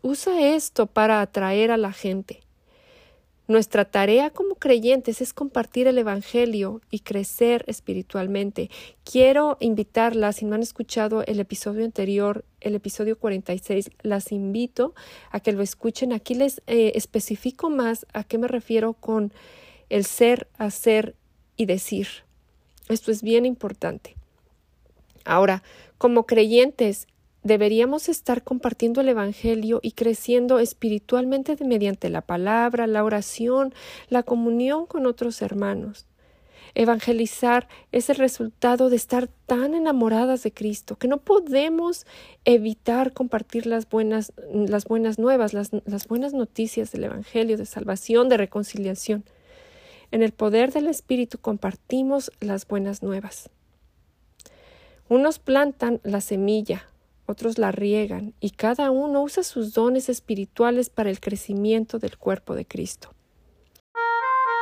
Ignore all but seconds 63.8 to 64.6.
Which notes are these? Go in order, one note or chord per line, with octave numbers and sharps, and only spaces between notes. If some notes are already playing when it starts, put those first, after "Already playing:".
A#4
C5
A#4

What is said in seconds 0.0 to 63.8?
usa esto para atraer a la gente. Nuestra tarea como creyentes es compartir el Evangelio y crecer espiritualmente. Quiero invitarlas, si no han escuchado el episodio anterior, el episodio 46, las invito a que lo escuchen. Aquí les eh, especifico más a qué me refiero con el ser, hacer y decir. Esto es bien importante. Ahora, como creyentes, Deberíamos estar compartiendo el Evangelio y creciendo espiritualmente mediante la palabra, la oración, la comunión con otros hermanos. Evangelizar es el resultado de estar tan enamoradas de Cristo que no podemos evitar compartir las buenas, las buenas nuevas, las, las buenas noticias del Evangelio, de salvación, de reconciliación. En el poder del Espíritu compartimos las buenas nuevas. Unos plantan la semilla, otros la riegan, y cada uno usa sus dones espirituales para el crecimiento del cuerpo de Cristo.